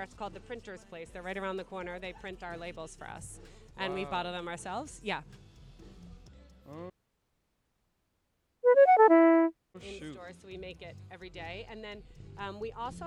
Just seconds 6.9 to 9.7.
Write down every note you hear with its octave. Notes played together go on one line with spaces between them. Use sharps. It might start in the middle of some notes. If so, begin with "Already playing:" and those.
B4
C#5
F#5
A4
E4